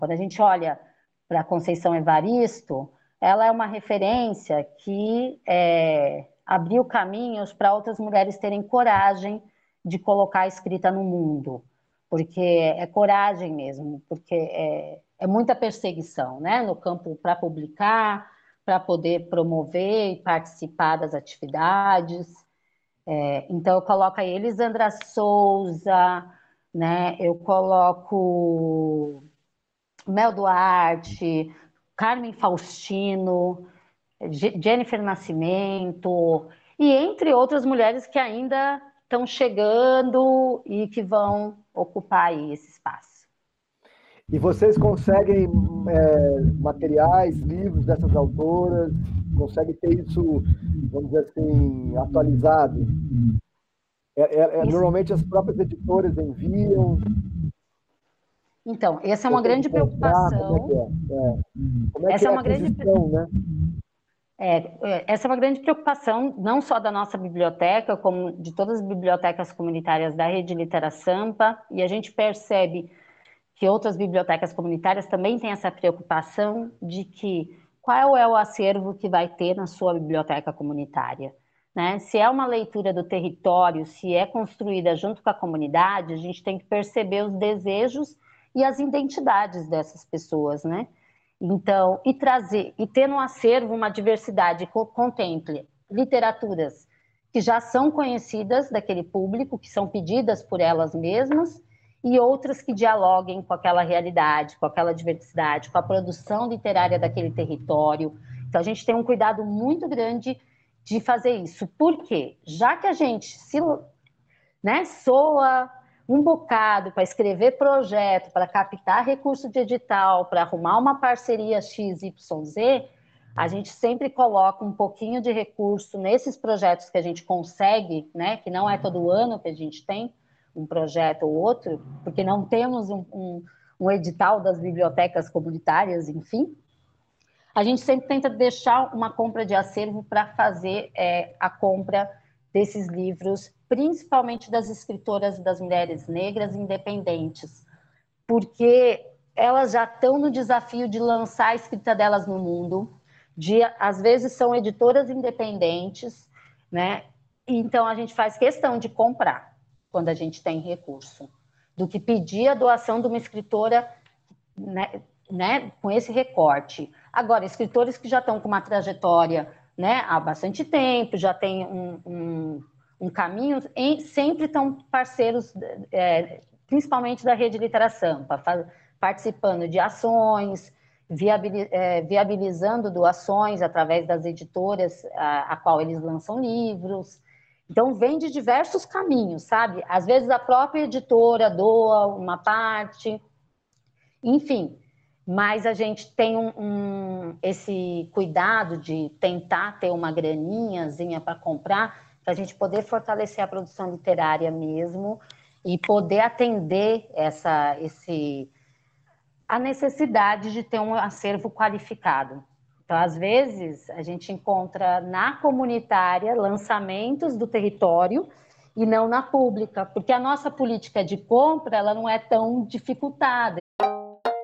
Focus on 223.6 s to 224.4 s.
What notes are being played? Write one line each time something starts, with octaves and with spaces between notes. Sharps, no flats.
G#3 G5
A#4 F5